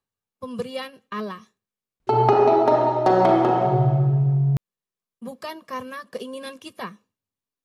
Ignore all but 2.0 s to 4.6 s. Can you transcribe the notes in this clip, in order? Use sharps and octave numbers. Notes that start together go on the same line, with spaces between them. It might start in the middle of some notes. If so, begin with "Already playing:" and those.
B2 A4
G#4
E4
D#4
F#3
E3
F#3
C#3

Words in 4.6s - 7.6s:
bukan karena keinginan kita,